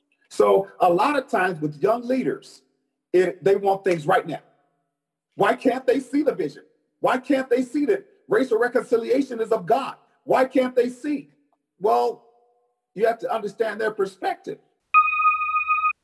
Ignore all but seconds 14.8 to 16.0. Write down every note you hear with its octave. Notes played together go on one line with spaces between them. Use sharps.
D#6